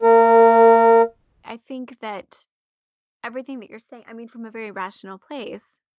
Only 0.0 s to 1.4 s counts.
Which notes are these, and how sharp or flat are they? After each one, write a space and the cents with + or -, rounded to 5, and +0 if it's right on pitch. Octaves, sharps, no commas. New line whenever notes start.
A#3 -40 A#4 -25